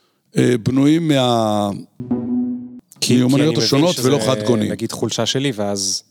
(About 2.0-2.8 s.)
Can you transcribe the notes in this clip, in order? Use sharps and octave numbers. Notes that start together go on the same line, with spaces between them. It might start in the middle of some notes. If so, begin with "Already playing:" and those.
Already playing: B2
B2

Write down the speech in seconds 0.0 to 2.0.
אה, בנויים מה...